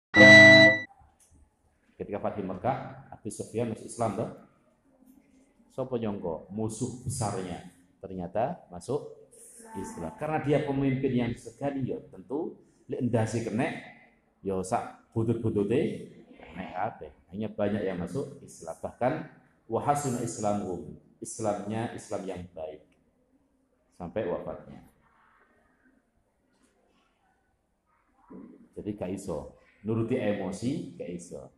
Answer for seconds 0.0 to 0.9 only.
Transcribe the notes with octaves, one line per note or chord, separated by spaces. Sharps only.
G#2 C3 B6